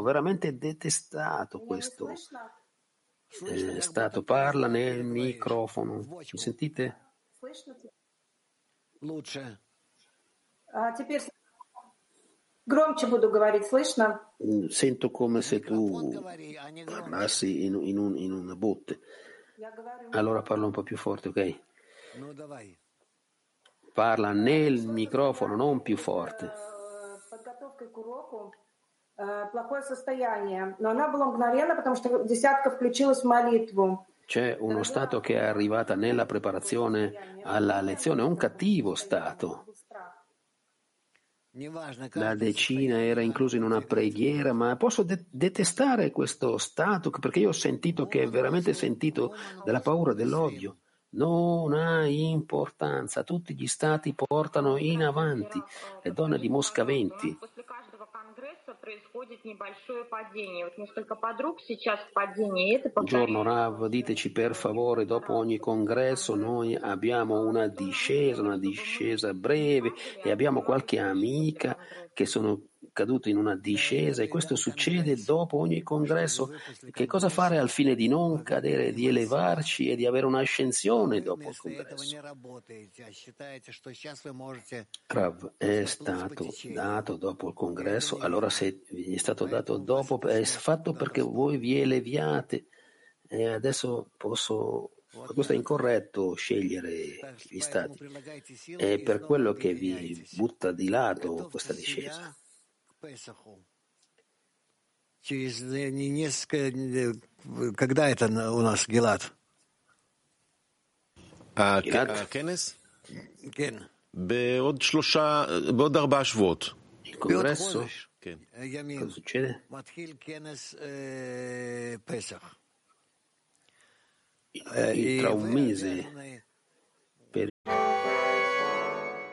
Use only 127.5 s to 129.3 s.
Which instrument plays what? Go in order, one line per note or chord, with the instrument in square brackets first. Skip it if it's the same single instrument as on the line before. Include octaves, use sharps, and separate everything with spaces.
[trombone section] A3 G4 [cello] B4 C#5
[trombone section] C3 G3
G#1 E2 D3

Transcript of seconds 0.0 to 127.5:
ho veramente detestato questo è stato parla nel microfono. Mi sentite? Luce. Sento come se tu parlassi in, in, un, in una botte. Allora parlo un po' più forte, ok? Parla nel microfono, non più forte. Подготовкой к уроку плохое состояние. Но она была мгновенно, потому что десятка включилась в молитву. C'è uno stato che è arrivata nella preparazione alla lezione, un cattivo stato. La decina era inclusa in una preghiera, ma posso de- detestare questo stato perché io ho sentito che è veramente sentito della paura, dell'odio. Non ha importanza, tutti gli stati portano in avanti. Le donne di Mosca 20 происходит небольшое падение. Вот несколько подруг сейчас в падении. Это Buongiorno Rav, diteci per favore, dopo ogni congresso noi abbiamo una discesa, una discesa breve e abbiamo qualche amica che sono caduto in una discesa e questo succede dopo ogni congresso. Che cosa fare al fine di non cadere, di elevarci e di avere un'ascensione dopo il congresso? Rav è stato dato dopo il congresso, allora se vi è stato dato dopo è fatto perché voi vi eleviate e adesso posso Questo è incorretto scegliere gli stati. È per quello che vi butta di lato questa discesa. Через несколько... Когда это у нас, Гелат? הכנס? כן. בעוד שלושה, בעוד ארבעה שבועות. בעוד Congresso? חודש כן. ימים Cosa succede? מתחיל כנס אה, פסח. E tra un mese, Per